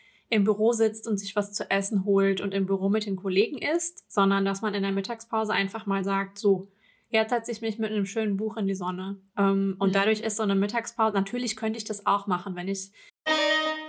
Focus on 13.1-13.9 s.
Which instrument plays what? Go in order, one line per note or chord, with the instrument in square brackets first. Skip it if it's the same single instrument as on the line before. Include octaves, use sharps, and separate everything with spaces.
[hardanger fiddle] D#4 [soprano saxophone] D#5
[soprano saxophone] D5
D#5